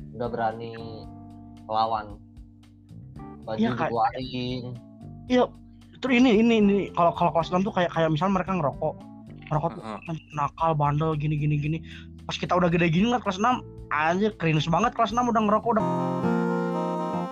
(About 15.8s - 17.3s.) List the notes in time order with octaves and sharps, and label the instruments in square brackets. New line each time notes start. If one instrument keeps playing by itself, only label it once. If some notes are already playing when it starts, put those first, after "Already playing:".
Already playing: [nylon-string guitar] C3 F3 [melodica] D#4
[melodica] C4
[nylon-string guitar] F3 A#3 [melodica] A#4
[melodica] C4
D#4
C4
[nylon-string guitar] F3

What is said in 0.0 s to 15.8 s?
udah berani lawan. Baju Iya, kayak- dikeluarin. terus ini ini ini kalau kalau kelas 6 tuh kayak kayak misalnya mereka ngerokok ngerokok tuh Heeh. "Anjir, nakal bandel gini gini gini pas kita udah gede gini lah kelas 6 anjir cringe banget kelas 6 udah ngerokok